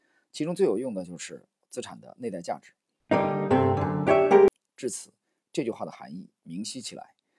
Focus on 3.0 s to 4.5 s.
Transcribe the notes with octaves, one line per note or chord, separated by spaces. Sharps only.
D3 G3 A#3 D#4
G2 C3 A3 C4
F#2 D3
D4 G4 C#5 D5 E5
G3 G#3 G4 A#4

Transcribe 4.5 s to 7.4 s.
至此，这句话的含义明晰起来：